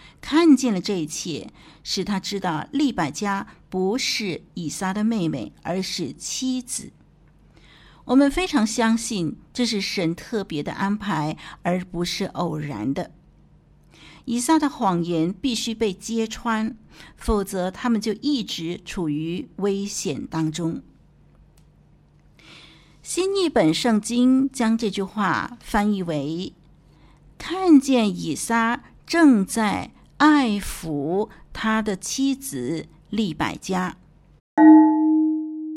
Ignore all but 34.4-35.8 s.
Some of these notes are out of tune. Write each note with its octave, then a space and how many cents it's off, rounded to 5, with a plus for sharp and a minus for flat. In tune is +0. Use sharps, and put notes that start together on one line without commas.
D#4 +0 E5 +40